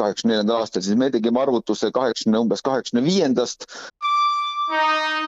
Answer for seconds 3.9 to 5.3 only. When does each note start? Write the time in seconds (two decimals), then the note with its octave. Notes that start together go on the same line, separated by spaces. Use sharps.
4.02 D6
4.70 D#4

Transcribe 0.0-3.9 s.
kaheksakümne neljandal aastal, siis me tegime arvutuse kaheksakümne, umbes kaheksakümne viiendast